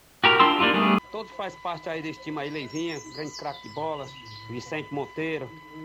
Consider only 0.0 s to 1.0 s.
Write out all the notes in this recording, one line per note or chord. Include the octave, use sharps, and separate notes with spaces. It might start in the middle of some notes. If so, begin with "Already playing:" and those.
F#4 G4 A#4
D4 F4 C6 E6
A#3 D4 D#4 F4 G4
G3 A3 B3 G#4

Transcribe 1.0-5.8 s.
Todos faz parte aí desse time aí, Leivinha, grande craque de bola, Vicente Monteiro.